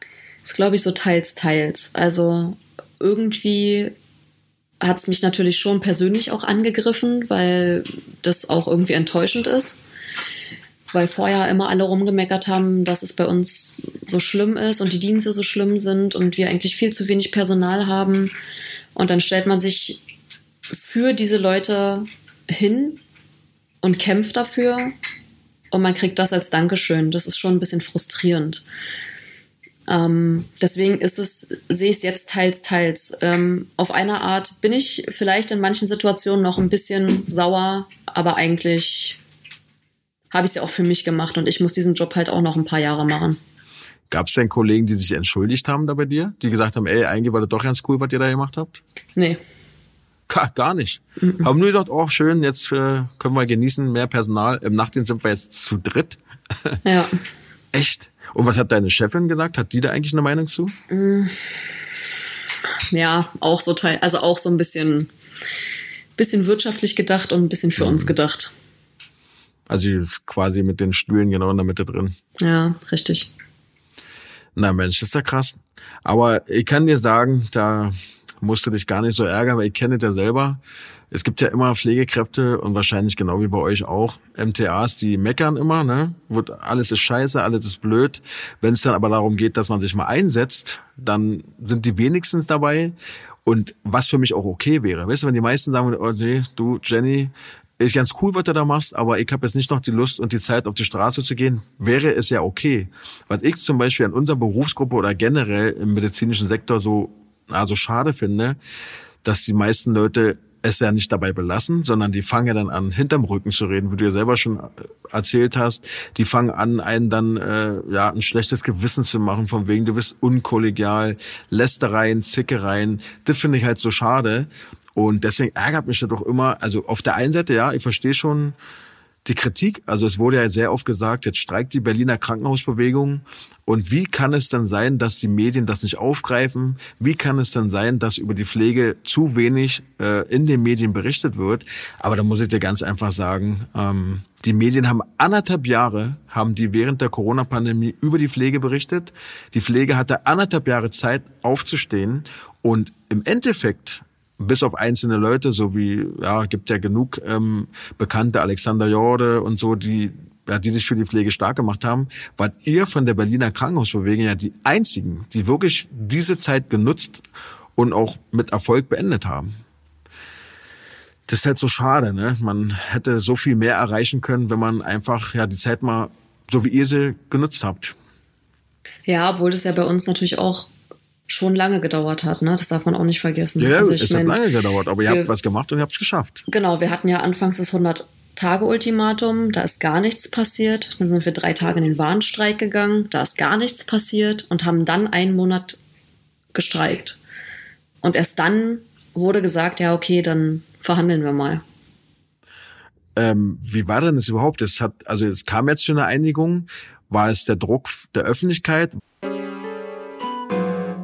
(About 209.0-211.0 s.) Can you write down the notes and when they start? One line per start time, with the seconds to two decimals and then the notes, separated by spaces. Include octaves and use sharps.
209.23 G3 C#4 G#4
209.64 A4
210.20 B3 B4 B5
210.50 G#2 F3 F#3 B4 C6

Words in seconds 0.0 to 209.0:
Das glaube ich so teils, teils. Also irgendwie hat es mich natürlich schon persönlich auch angegriffen, weil das auch irgendwie enttäuschend ist weil vorher immer alle rumgemeckert haben, dass es bei uns so schlimm ist und die Dienste so schlimm sind und wir eigentlich viel zu wenig Personal haben. Und dann stellt man sich für diese Leute hin und kämpft dafür und man kriegt das als Dankeschön. Das ist schon ein bisschen frustrierend. Ähm, deswegen ist es, sehe ich es jetzt teils, teils. Ähm, auf eine Art bin ich vielleicht in manchen Situationen noch ein bisschen sauer, aber eigentlich habe ich es ja auch für mich gemacht und ich muss diesen Job halt auch noch ein paar Jahre machen. Gab es denn Kollegen, die sich entschuldigt haben da bei dir? Die gesagt haben, ey, eigentlich war das doch ganz cool, was ihr da gemacht habt? Nee. Gar, gar nicht. Mhm. Haben nur gesagt, oh schön, jetzt äh, können wir genießen, mehr Personal. Im Nachtdienst sind wir jetzt zu dritt. Ja. Echt? Und was hat deine Chefin gesagt? Hat die da eigentlich eine Meinung zu? Mm. Ja, auch so teil, also auch so ein bisschen, bisschen wirtschaftlich gedacht und ein bisschen für mhm. uns gedacht. Also quasi mit den Stühlen genau in der Mitte drin. Ja, richtig. Na Mensch, ist ja krass. Aber ich kann dir sagen, da musst du dich gar nicht so ärgern, weil ich kenne das ja selber. Es gibt ja immer Pflegekräfte und wahrscheinlich genau wie bei euch auch MTAs, die meckern immer, ne? Wird, alles ist scheiße, alles ist blöd. Wenn es dann aber darum geht, dass man sich mal einsetzt, dann sind die wenigstens dabei. Und was für mich auch okay wäre, weißt du, wenn die meisten sagen, oh nee, du Jenny, ist ganz cool, was du da machst, aber ich habe jetzt nicht noch die Lust und die Zeit, auf die Straße zu gehen, wäre es ja okay. Was ich zum Beispiel an unserer Berufsgruppe oder generell im medizinischen Sektor so also schade finde, dass die meisten Leute es ja nicht dabei belassen, sondern die fangen ja dann an, hinterm Rücken zu reden, wie du ja selber schon äh, erzählt hast. Die fangen an, einen dann äh, ja ein schlechtes Gewissen zu machen, von wegen du bist unkollegial, Lästereien, Zickereien. Das finde ich halt so schade. Und deswegen ärgert mich das doch immer. Also auf der einen Seite, ja, ich verstehe schon, die Kritik, also es wurde ja sehr oft gesagt, jetzt streikt die Berliner Krankenhausbewegung. Und wie kann es dann sein, dass die Medien das nicht aufgreifen? Wie kann es dann sein, dass über die Pflege zu wenig äh, in den Medien berichtet wird? Aber da muss ich dir ganz einfach sagen, ähm, die Medien haben anderthalb Jahre, haben die während der Corona-Pandemie über die Pflege berichtet. Die Pflege hatte anderthalb Jahre Zeit aufzustehen. Und im Endeffekt bis auf einzelne Leute, so wie, ja, gibt ja genug ähm, bekannte Alexander Jorde und so, die, ja, die sich für die Pflege stark gemacht haben, wart ihr von der Berliner Krankenhausbewegung ja die einzigen, die wirklich diese Zeit genutzt und auch mit Erfolg beendet haben. Das ist halt so schade, ne? Man hätte so viel mehr erreichen können, wenn man einfach ja die Zeit mal so wie ihr sie genutzt habt. Ja, obwohl das ja bei uns natürlich auch schon lange gedauert hat. Ne? Das darf man auch nicht vergessen. Ja, also es mein, hat lange gedauert, aber ihr wir, habt was gemacht und ihr habt es geschafft. Genau, wir hatten ja anfangs das 100 Tage Ultimatum, da ist gar nichts passiert. Dann sind wir drei Tage in den Warnstreik gegangen, da ist gar nichts passiert und haben dann einen Monat gestreikt. Und erst dann wurde gesagt, ja, okay, dann verhandeln wir mal. Ähm, wie war denn das überhaupt? Es hat, also es kam jetzt schon eine Einigung war es der Druck der Öffentlichkeit?